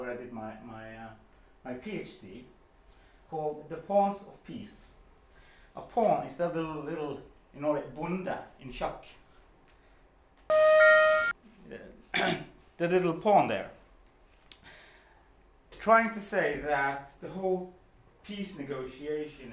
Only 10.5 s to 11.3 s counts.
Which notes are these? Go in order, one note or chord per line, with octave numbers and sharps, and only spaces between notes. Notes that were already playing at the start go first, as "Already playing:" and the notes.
Already playing: D#5
F6 A#6 C#7